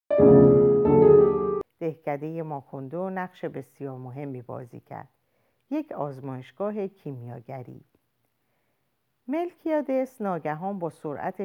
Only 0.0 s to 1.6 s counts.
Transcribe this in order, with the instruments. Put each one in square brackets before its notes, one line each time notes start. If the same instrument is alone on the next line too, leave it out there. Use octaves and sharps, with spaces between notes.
[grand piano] D5
E1 D2 C#3 F3 G#4
D#2 D3 F#3 A4
G#4
G4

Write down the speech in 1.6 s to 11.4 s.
دهکده ماکوندو نقش بسیار مهمی بازی کرد. یک آزمایشگاه کیمیاگری. ملکیادس ناگهان با سرعت